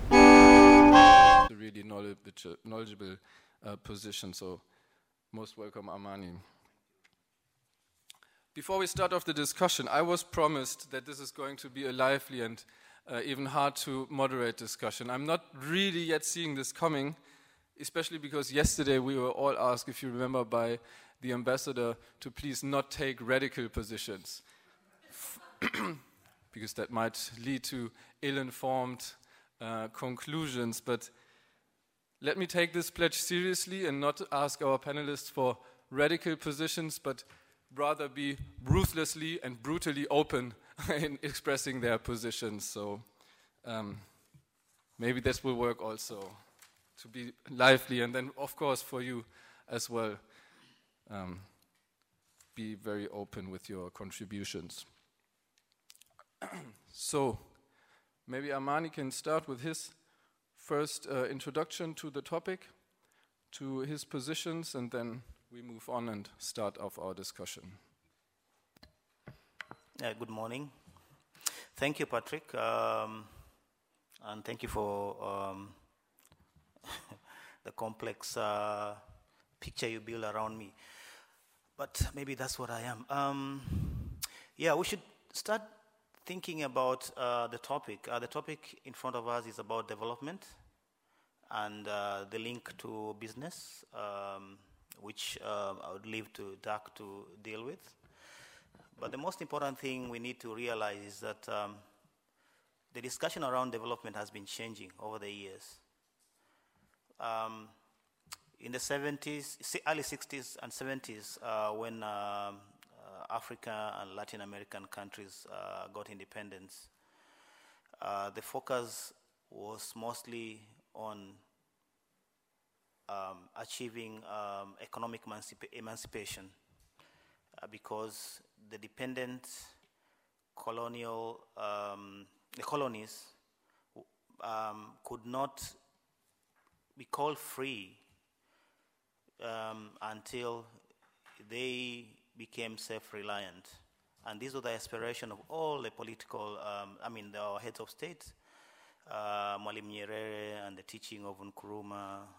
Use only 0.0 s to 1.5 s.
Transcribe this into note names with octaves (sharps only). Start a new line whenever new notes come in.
B3 D4 G4 G#5 C#7
C5 C#5 G5 C6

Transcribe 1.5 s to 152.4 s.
a really knowledgeable uh, position. So, most welcome, Amani. Before we start off the discussion, I was promised that this is going to be a lively and uh, even hard to moderate discussion. I'm not really yet seeing this coming, especially because yesterday we were all asked, if you remember, by the ambassador to please not take radical positions, because that might lead to ill informed uh, conclusions. But let me take this pledge seriously and not ask our panelists for radical positions, but rather be ruthlessly and brutally open in expressing their positions. So um, maybe this will work also to be lively, and then, of course, for you as well, um, be very open with your contributions. so maybe Amani can start with his first uh, introduction to the topic, to his positions, and then we move on and start off our discussion. Uh, good morning. Thank you, Patrick, um, and thank you for um, the complex uh, picture you build around me. But maybe that's what I am. Um, yeah, we should start thinking about uh, the topic. Uh, the topic in front of us is about development and uh, the link to business, um, which uh, I would leave to Dirk to deal with. But the most important thing we need to realize is that um, the discussion around development has been changing over the years. Um, in the 70s, early 60s and 70s, uh, when um, Africa and Latin American countries uh, got independence, uh, the focus was mostly on um, achieving um, economic emancip- emancipation uh, because the dependent colonial um, the colonies um, could not be called free um, until they became self-reliant. And this was the aspiration of all the political, um, I mean, the heads of state, uh, Mwalimu Nyerere and the teaching of Nkrumah,